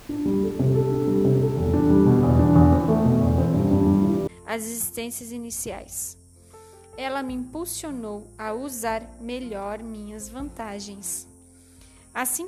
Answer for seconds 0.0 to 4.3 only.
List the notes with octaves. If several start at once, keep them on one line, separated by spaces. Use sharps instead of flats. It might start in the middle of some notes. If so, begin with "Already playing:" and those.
D4
G3
A4
C3
A4
D4
G3
C3
A4
E2
D4
G3
B2
E2
D4
E2
C4
A3
B2
E2
C4
G2
G2
G3
E3